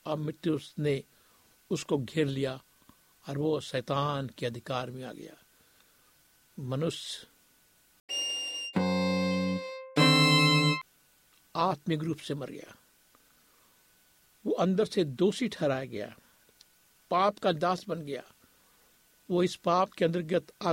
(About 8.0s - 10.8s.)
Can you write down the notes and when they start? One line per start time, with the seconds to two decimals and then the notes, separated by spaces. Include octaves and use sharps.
8.11 F7
8.76 F#2 C5
9.97 D3 D#3 C4 C6 E6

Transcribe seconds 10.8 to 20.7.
आत्मिक रूप से मर गया। वो अंदर से दोषी ठहराया गया। पाप का दास बन गया। वो इस पाप के अंतर्गत आ